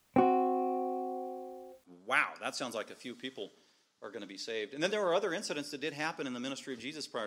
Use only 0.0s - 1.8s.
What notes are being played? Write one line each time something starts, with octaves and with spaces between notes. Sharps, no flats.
C4 F#4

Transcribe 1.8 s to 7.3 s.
wow, that sounds like a few people are going to be saved. And then there were other incidents that did happen in the ministry of Jesus prior